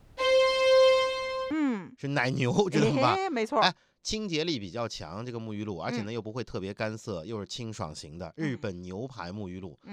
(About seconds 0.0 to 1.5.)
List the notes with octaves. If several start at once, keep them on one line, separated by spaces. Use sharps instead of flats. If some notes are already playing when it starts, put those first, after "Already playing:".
C5 C6